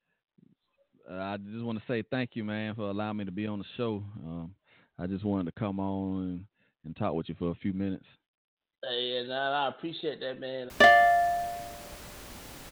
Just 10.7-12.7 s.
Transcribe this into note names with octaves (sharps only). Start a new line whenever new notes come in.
D5 F5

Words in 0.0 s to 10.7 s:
Uh, I just want to say thank you, man, for allowing me to be on the show. Um, I just wanted to come on and, talk with you for a few minutes. Hey, and I appreciate that, man.